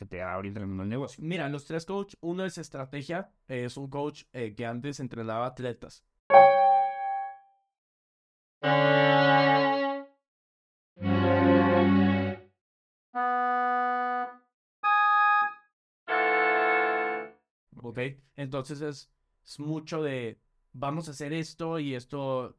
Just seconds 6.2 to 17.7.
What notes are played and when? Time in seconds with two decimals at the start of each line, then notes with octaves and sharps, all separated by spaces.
6.30 C#5 G5
8.64 D3 C#4
10.99 G2 F3 C#4 F#4
13.15 B3
14.84 G#5 D#6
16.08 D2 E3 F4 A4 E5 F#5